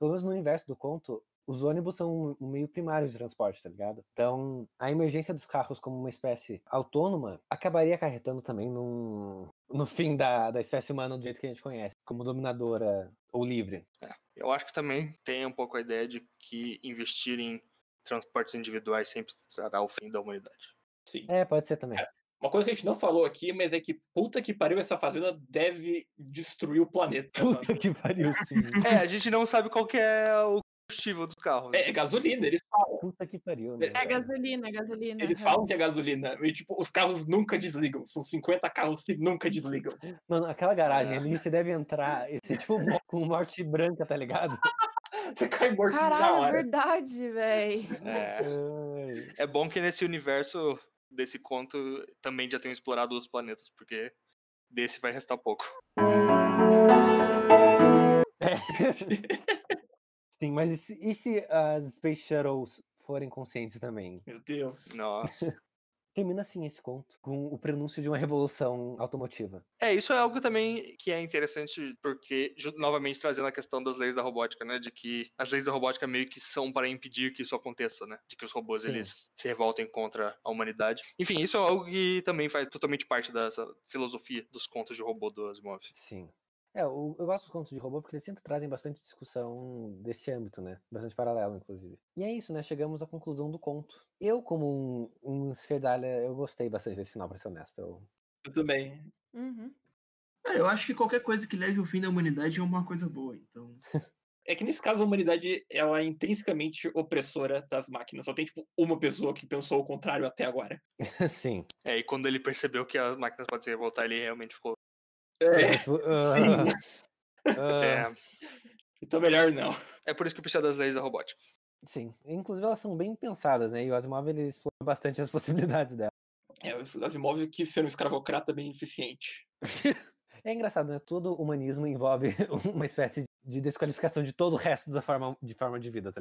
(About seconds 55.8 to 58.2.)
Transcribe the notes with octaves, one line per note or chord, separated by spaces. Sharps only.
A2 G#3
F#3 C#4 E4
F#3 A3
B3 F#4 A4
A3
E4 A4 E5
E3 B3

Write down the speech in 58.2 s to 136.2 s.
É. Sim, mas e se, e se as Space Shuttles forem conscientes também? Meu Deus. Nossa. Termina assim esse conto, com o prenúncio de uma revolução automotiva. É, isso é algo também que é interessante, porque, novamente, trazendo a questão das leis da robótica, né? De que as leis da robótica meio que são para impedir que isso aconteça, né? De que os robôs, Sim. eles se revoltem contra a humanidade. Enfim, isso é algo que também faz totalmente parte dessa filosofia dos contos de robô do Asimov. Sim. É, eu, eu gosto dos contos de robô porque eles sempre trazem bastante discussão desse âmbito, né? Bastante paralelo, inclusive. E é isso, né? Chegamos à conclusão do conto. Eu, como um, um esquerdalha, eu gostei bastante desse final, pra ser honesto. Eu... Eu também. Uhum. É, eu acho que qualquer coisa que leve ao fim da humanidade é uma coisa boa, então. É que nesse caso a humanidade ela é intrinsecamente opressora das máquinas. Só tem tipo uma pessoa que pensou o contrário até agora. Sim. É, e quando ele percebeu que as máquinas podem se revoltar, ele realmente ficou. É, ah, ah, É, então melhor não. é por isso que precisa das leis da robótica. sim. Inclusive, elas são bem pensadas, né? E o Asimov ele explora bastante as possibilidades dela. É, o Asimov quis ser um escravocrata bem eficiente. É engraçado, né? Todo humanismo envolve uma espécie de desqualificação de todo o resto da forma de, forma de vida, tá